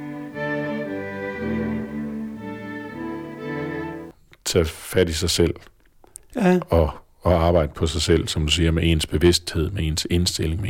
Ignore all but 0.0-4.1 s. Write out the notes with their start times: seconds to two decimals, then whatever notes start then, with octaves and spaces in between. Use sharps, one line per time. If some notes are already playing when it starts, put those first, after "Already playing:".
Already playing: D3 B3 D4
0.35 D2 D3 A3 D4 A4 D5
0.85 G2 G3 D4 G4 B4
1.37 E2 B2 A3 D4
1.88 D2 D3 A3
2.39 A2 G3 D4 A4
2.90 D2 D3 B3 E4
3.41 E2 D3 B3 E4 A4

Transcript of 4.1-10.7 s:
tage fat i sig selv, ja. og, og arbejde på sig selv, som du siger, med ens bevidsthed, med ens indstilling, med